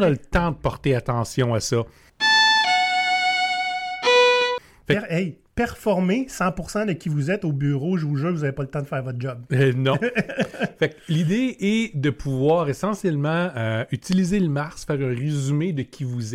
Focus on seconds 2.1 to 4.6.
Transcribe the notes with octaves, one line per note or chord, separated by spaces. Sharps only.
A5
F#5
B4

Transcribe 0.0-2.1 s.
n'a le temps de porter attention à ça.